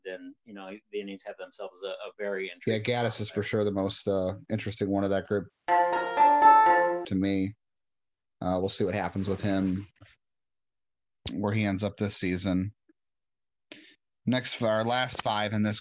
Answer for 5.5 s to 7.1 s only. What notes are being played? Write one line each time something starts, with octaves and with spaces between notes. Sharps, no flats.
F3
A#4
D4
A4
F3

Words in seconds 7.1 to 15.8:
to me. Uh, we'll see what happens with him, where he ends up this season. Next, our last five in this